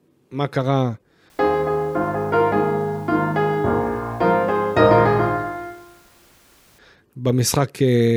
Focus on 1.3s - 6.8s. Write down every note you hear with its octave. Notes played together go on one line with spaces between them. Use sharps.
D#2 D#3 C4 G#4
G#4
G#1 G#2 D#3 C4 F4
G#4
F4 A#4
G#1 G#2 D#3 A#3 G#4
G#1 G#2 D#3 A#3 F4
G#4
A#1 A#2 A#3
G#2 F3 C4 F4 A#4
G#4 C5
A#1 G#2 D#3 G#3 C4 A#4 D#5
F4 A#4
G#4
F4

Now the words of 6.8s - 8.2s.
במשחק אה,